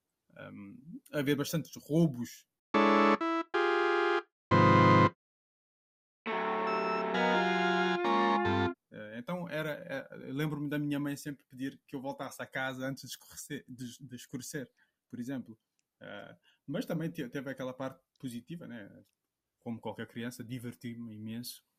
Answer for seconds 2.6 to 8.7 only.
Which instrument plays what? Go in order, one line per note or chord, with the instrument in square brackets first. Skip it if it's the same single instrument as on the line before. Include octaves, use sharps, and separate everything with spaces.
[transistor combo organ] G#3 D4 E4 A4 C#5
E4
F4 G4 G#4
G#2 C3 D#3 F3 B4 C5
[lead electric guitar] F#3 A3
[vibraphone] G4 [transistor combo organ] E6
[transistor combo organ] F#3 F5 G#5 [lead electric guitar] B3 [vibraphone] A#4 D#5 A#5
[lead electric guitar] F4 [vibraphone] G4
[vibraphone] G#3 G#5 C#6 [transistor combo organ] A#3 C#4
[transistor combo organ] G2 A4 [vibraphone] C4